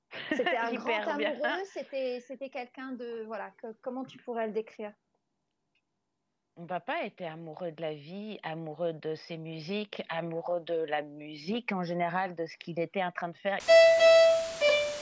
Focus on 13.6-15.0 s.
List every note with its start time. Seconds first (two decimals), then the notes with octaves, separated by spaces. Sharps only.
13.68 E5
13.99 E5
14.61 D5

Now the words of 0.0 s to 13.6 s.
C'était un grand Hyper amoureux, c'était c'était quelqu'un de... Voilà, que- comment tu pourrais le décrire? Mon papa était amoureux de la vie, amoureux de ses musiques, amoureux de la musique en général, de ce qu'il était en train de faire.